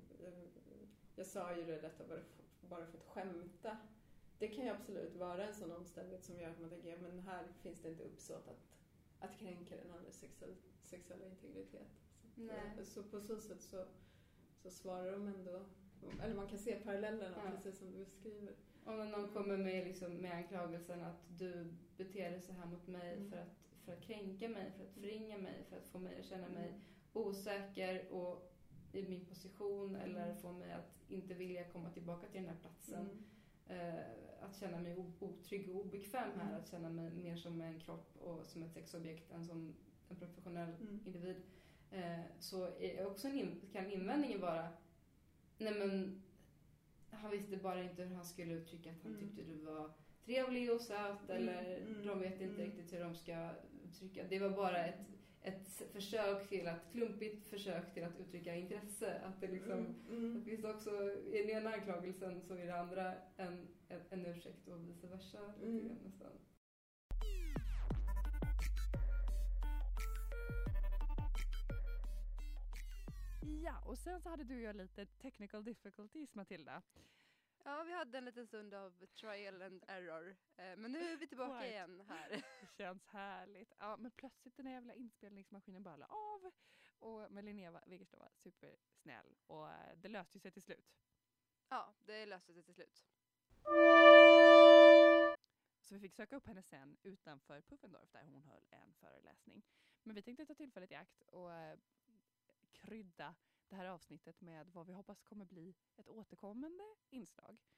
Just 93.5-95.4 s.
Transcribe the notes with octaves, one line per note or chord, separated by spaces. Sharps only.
E4 D5